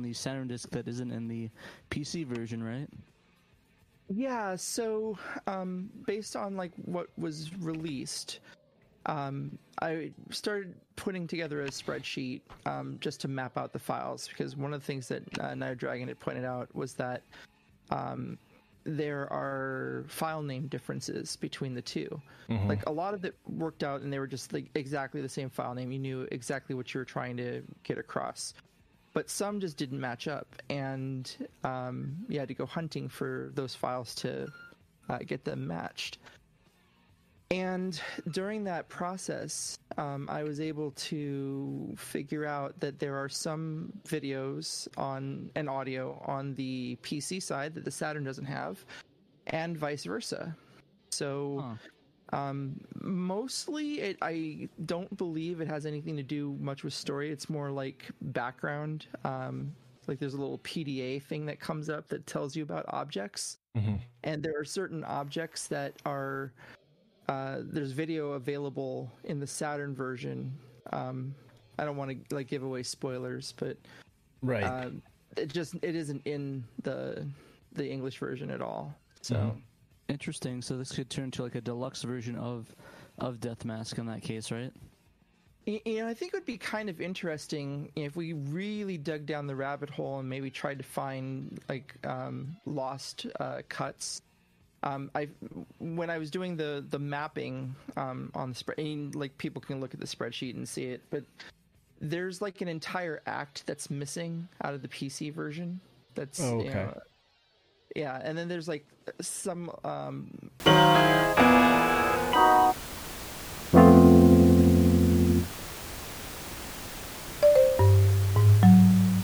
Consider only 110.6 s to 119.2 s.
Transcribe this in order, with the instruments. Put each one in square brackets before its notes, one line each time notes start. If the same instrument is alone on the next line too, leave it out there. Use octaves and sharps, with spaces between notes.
[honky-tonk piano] D#3 F#3 F#7 [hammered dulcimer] C5 F5 A#5
[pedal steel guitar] E4 G#4 [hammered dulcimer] D#5
[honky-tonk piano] E2 B3 [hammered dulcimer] A#2 [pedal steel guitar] E4 G#4 D5
[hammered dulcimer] B3 D#4 F#4 [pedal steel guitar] B5
[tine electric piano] F2 F3 A3 B3 C4 F4
[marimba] D5
C5
G2
G#2
F#3